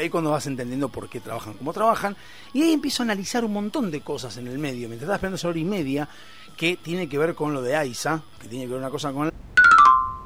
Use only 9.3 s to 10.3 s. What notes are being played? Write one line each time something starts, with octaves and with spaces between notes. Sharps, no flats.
F#6
F6
E6
D6
C6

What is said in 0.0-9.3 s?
Ahí cuando vas entendiendo por qué trabajan como trabajan y ahí empiezo a analizar un montón de cosas en el medio. Mientras estaba esperando esa hora y media que tiene que ver con lo de AISA, que tiene que ver una cosa con